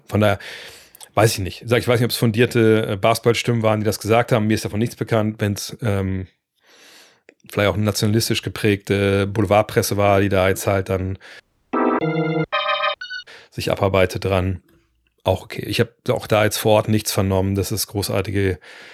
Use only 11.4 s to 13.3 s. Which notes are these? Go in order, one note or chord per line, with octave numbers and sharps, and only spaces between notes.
B3 C4 D#4 E4 G4 A4
D#3 E3 F5
D5 D#5 G5 C6 D#6
F#6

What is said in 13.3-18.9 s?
sich abarbeitet dran, auch okay. Ich habe auch da jetzt vor Ort nichts vernommen, dass es großartige,